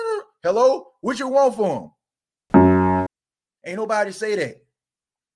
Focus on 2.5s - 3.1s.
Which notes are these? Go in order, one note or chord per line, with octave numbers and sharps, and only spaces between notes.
F#2